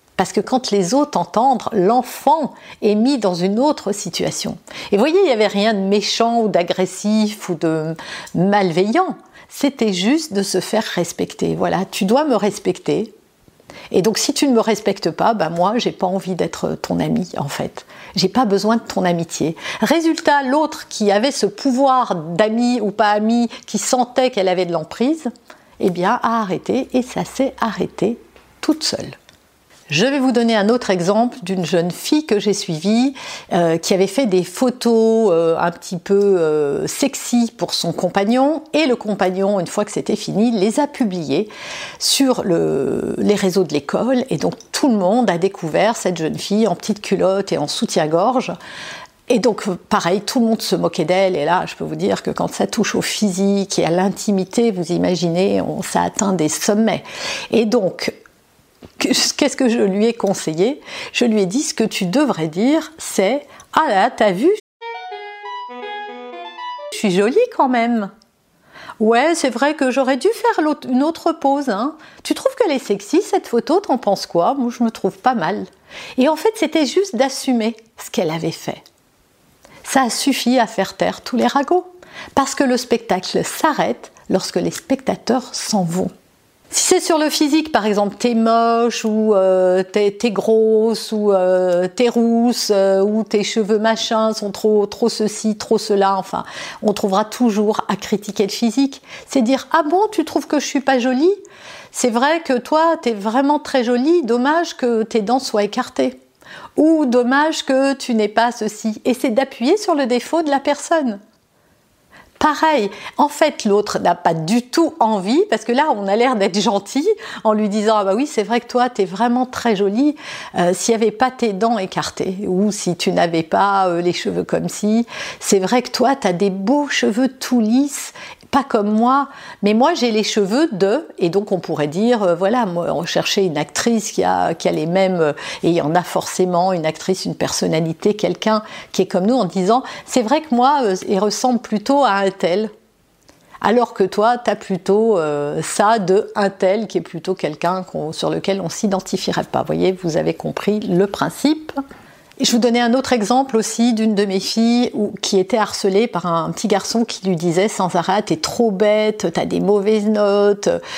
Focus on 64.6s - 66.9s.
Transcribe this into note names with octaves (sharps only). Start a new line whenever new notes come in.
A#4
F#5
G#4
B5
B3
G#4
B3
F4
A5
B5
D5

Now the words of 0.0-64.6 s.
Parce que quand les autres entendent, l'enfant est mis dans une autre situation. Et voyez, il n'y avait rien de méchant ou d'agressif ou de malveillant c'était juste de se faire respecter. Voilà, tu dois me respecter. Et donc si tu ne me respectes pas, bah moi j'ai pas envie d'être ton ami en fait. J'ai pas besoin de ton amitié. Résultat, l'autre qui avait ce pouvoir d'ami ou pas ami, qui sentait qu'elle avait de l'emprise, eh bien a arrêté et ça s'est arrêté toute seule. Je vais vous donner un autre exemple d'une jeune fille que j'ai suivie euh, qui avait fait des photos euh, un petit peu euh, sexy pour son compagnon et le compagnon, une fois que c'était fini, les a publiées sur les réseaux de l'école et donc tout le monde a découvert cette jeune fille en petite culotte et en soutien-gorge et donc, pareil, tout le monde se moquait d'elle. Et là, je peux vous dire que quand ça touche au physique et à l'intimité, vous imaginez, on, ça atteint des sommets. Et donc, qu'est-ce que je lui ai conseillé? Je lui ai dit ce que tu devrais dire, c'est Ah là, t'as vu, je